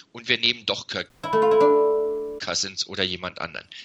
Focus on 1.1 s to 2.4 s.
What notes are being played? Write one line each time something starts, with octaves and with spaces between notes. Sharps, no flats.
E4
A3
F4
E4
D4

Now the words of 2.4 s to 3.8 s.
Cousins oder jemand anderen.